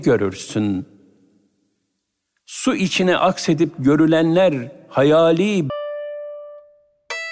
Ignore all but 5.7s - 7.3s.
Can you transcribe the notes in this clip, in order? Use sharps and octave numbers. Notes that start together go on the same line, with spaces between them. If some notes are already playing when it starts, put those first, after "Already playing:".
Already playing: D5
E5